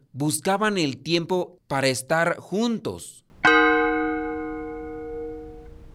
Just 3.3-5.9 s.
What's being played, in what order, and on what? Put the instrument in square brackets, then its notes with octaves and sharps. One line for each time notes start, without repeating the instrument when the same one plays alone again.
[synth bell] D#4 A#4 [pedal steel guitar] F#5 C6 G6